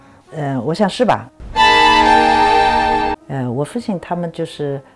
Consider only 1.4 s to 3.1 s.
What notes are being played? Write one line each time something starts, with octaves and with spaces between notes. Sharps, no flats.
A#3 D#4 G#4 A5 B5
G5 A5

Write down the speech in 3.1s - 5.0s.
呃，我父亲他们就是